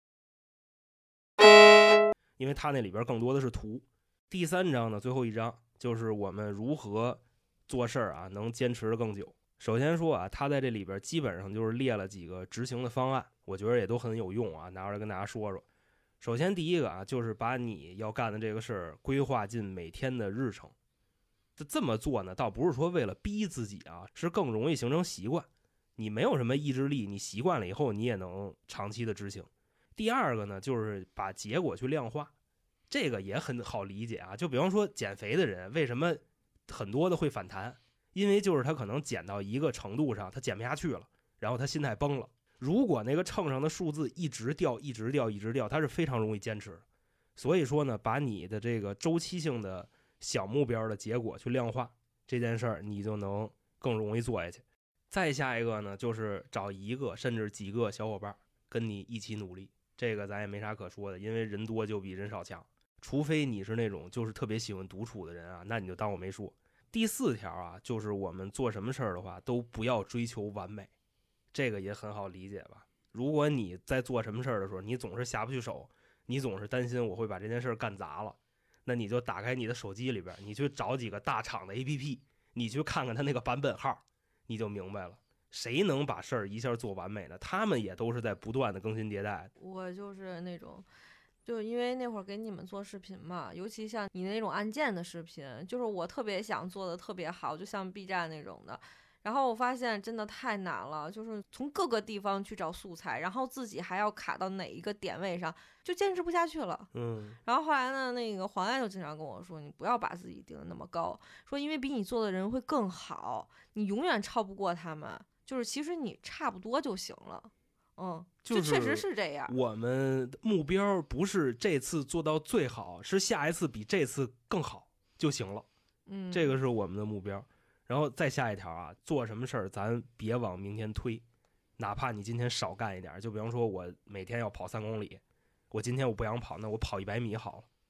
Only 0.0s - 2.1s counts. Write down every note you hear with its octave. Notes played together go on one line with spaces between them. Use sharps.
G#3 E5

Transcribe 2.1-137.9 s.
因为它那里边更多的是图。第三章呢，最后一章就是我们如何做事儿啊，能坚持的更久。首先说啊，他在这里边基本上就是列了几个执行的方案，我觉得也都很有用啊，拿出来跟大家说说。首先第一个啊，就是把你要干的这个事儿规划进每天的日程。这这么做呢，倒不是说为了逼自己啊，是更容易形成习惯。你没有什么意志力，你习惯了以后，你也能长期的执行。第二个呢，就是把结果去量化，这个也很好理解啊。就比方说减肥的人，为什么很多的会反弹？因为就是他可能减到一个程度上，他减不下去了，然后他心态崩了。如果那个秤上的数字一直掉，一直掉，一直掉，他是非常容易坚持。所以说呢，把你的这个周期性的小目标的结果去量化，这件事儿你就能更容易做下去。再下一个呢，就是找一个甚至几个小伙伴跟你一起努力。这个咱也没啥可说的，因为人多就比人少强。除非你是那种就是特别喜欢独处的人啊，那你就当我没说。第四条啊，就是我们做什么事儿的话，都不要追求完美。这个也很好理解吧？如果你在做什么事儿的时候，你总是下不去手，你总是担心我会把这件事儿干砸了，那你就打开你的手机里边，你去找几个大厂的 APP，你去看看它那个版本号，你就明白了。谁能把事儿一下做完美呢？他们也都是在不断的更新迭代。我就是那种，就因为那会儿给你们做视频嘛，尤其像你那种案件的视频，就是我特别想做的特别好，就像 B 站那种的。然后我发现真的太难了，就是从各个地方去找素材，然后自己还要卡到哪一个点位上，就坚持不下去了。嗯，然后后来呢，那个黄爱就经常跟我说，你不要把自己定的那么高，说因为比你做的人会更好，你永远超不过他们，就是其实你差不多就行了。嗯，就确实是这样。我们目标不是这次做到最好，是下一次比这次更好就行了。嗯，这个是我们的目标。然后再下一条啊，做什么事儿咱别往明天推，哪怕你今天少干一点，就比方说我每天要跑三公里，我今天我不想跑，那我跑一百米好了，